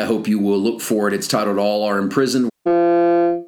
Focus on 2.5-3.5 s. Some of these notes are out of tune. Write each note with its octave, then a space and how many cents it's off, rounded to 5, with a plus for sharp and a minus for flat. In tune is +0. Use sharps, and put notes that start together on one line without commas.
F3 -30